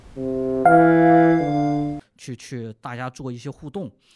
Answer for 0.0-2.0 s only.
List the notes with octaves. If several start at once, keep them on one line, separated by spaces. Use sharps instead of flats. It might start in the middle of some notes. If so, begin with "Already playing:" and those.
C3
E3 F5
D3